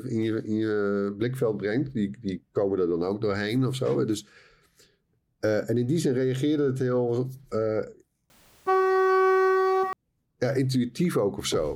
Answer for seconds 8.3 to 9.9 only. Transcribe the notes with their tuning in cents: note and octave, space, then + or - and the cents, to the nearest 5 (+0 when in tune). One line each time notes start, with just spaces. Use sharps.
F#4 +40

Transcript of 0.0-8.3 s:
in je, in je blikveld brengt, die, die komen er dan ook doorheen of zo. Dus, uh, en in die zin reageerde het heel uh,